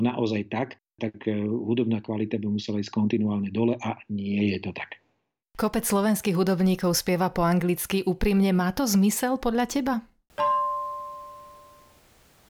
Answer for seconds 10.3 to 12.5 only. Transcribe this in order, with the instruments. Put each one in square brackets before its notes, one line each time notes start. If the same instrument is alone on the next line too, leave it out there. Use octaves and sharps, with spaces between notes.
[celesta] D5 A5 C6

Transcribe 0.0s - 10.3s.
naozaj tak, tak eh, hudobná kvalita by musela ísť kontinuálne dole a nie je to tak. Kopec slovenských hudobníkov spieva po anglicky. Úprimne má to zmysel podľa teba?